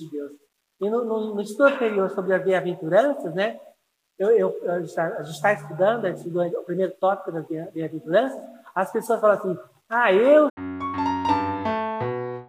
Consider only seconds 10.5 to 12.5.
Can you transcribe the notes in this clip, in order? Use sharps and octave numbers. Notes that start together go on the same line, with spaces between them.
F#2
C#6
F#2 A5
A#5
A#5
G2 A5
A3
B2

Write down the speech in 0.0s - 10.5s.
de Deus. E no, no, no estudo anterior sobre as bem-aventuranças, né? Eu, eu, a gente está estudando, estudou o primeiro tópico das bem-aventuranças, as pessoas falam assim, ah, eu